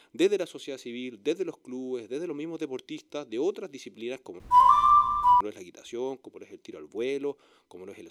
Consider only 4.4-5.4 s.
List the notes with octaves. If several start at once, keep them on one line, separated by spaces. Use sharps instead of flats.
B5
C6
D6
B5